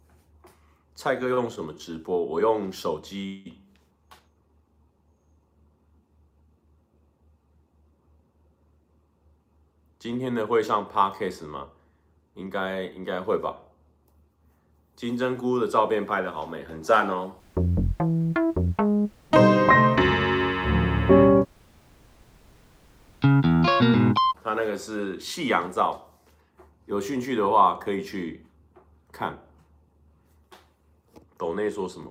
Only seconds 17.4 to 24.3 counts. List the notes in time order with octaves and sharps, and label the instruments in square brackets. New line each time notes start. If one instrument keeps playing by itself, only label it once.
[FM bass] F2
F1
E3
E4
F2
G#3
[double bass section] B2 D3 G3 [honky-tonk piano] D#4 C5
[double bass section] C3 A3 [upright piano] C6 A#6
[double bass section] C#2 [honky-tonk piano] F#2
[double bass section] D2 A2 F3
[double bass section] B2 [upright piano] G3 C#4
[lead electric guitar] C#3
E2
F4 C#5
B2 A#3
G#2 B2
C6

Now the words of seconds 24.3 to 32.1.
他那个是夕阳照，有兴趣的话可以去看。斗内说什么？